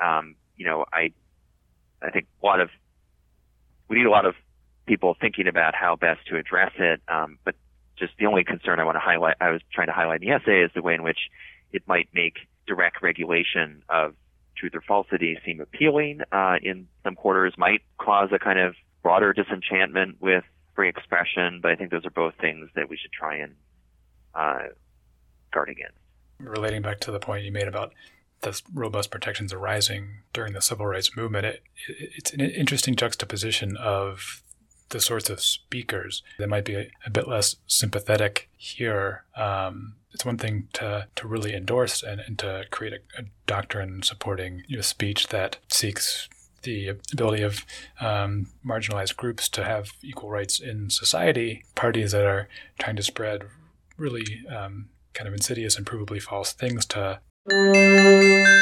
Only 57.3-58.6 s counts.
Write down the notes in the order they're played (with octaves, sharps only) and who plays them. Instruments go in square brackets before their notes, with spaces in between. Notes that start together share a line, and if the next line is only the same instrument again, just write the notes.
[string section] G3 [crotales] A6
[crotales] C7 E7
A6
C7 E7
G6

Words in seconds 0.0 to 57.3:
um, you know, I, I think a lot of, we need a lot of people thinking about how best to address it. Um, but just the only concern I want to highlight, I was trying to highlight in the essay is the way in which it might make direct regulation of truth or falsity seem appealing uh, in some quarters might cause a kind of broader disenchantment with free expression, but I think those are both things that we should try and uh, guard against. Relating back to the point you made about the robust protections arising during the civil rights movement, it, it, it's an interesting juxtaposition of the sorts of speakers that might be a, a bit less sympathetic here um, it's one thing to, to really endorse and, and to create a, a doctrine supporting your speech that seeks the ability of um, marginalized groups to have equal rights in society. Parties that are trying to spread really um, kind of insidious and provably false things to